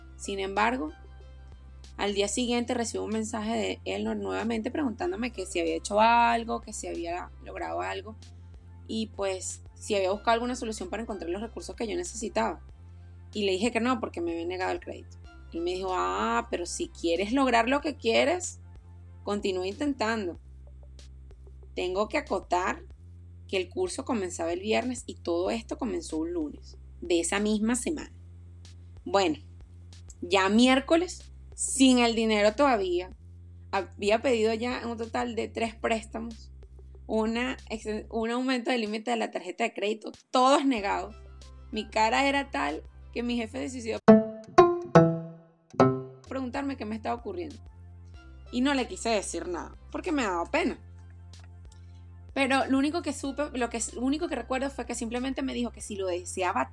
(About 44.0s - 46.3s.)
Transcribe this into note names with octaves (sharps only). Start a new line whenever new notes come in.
A3
F4
E3
C3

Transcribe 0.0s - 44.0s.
Sin embargo, al día siguiente recibo un mensaje de él nuevamente preguntándome que si había hecho algo, que si había logrado algo y pues si había buscado alguna solución para encontrar los recursos que yo necesitaba. Y le dije que no porque me había negado el crédito. Él me dijo, ah, pero si quieres lograr lo que quieres, continúa intentando. Tengo que acotar que el curso comenzaba el viernes y todo esto comenzó un lunes de esa misma semana. Bueno, ya miércoles, sin el dinero todavía, había pedido ya un total de tres préstamos una, un aumento del límite de la tarjeta de crédito, todos negados. Mi cara era tal que mi jefe decidió